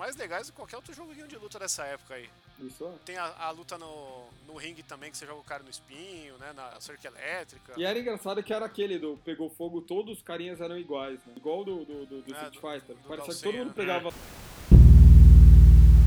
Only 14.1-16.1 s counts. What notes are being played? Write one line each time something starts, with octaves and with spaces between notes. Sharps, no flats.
A#1 D#2